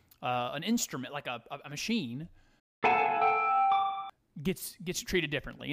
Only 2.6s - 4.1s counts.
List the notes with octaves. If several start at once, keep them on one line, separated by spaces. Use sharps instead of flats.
A4 F5 F#5 G#5 A5
G5 E6
D6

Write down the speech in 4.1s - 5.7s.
gets gets treated differently.